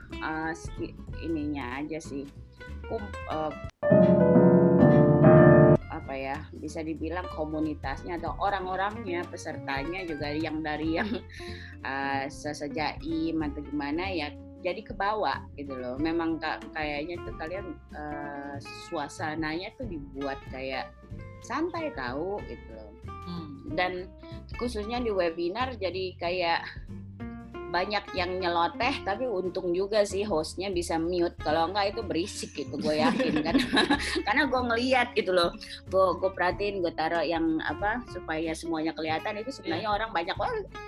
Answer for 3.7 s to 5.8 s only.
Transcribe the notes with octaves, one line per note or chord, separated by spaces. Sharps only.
D5
F#1 F#2 F3 G#3 D#5
D5
B4
F#1 F#2 F3 G#3
F1 D#2 D3 F3 D5
F1 D#2 D3 F3 D#5
D5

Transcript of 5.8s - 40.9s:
apa ya bisa dibilang komunitasnya atau orang-orangnya pesertanya juga yang dari yang uh, sesejaim atau gimana ya jadi kebawa gitu loh memang ka- kayaknya tuh kalian uh, suasananya tuh dibuat kayak santai tahu gitu loh Hmm. dan khususnya di webinar jadi kayak banyak yang nyeloteh tapi untung juga sih hostnya bisa mute. Kalau enggak itu berisik gitu gue yakin kan. Karena gue ngeliat gitu loh. Gue gue perhatiin gue taruh yang apa supaya semuanya kelihatan itu sebenarnya orang banyak banget.